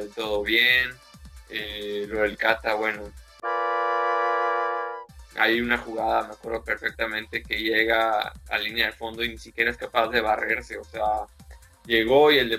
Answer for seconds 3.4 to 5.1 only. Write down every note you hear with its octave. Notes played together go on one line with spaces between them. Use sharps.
F4 A#4 B4 D5 G#5 B5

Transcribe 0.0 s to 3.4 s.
del todo bien. Eh, lo del Cata, bueno,